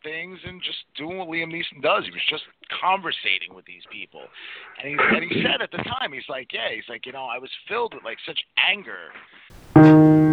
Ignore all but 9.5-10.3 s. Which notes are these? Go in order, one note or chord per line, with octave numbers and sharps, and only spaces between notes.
D#3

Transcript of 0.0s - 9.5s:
things and just doing what Liam Neeson does. He was just conversating with these people, and he and he said at the time, he's like, yeah, he's like, you know, I was filled with like such anger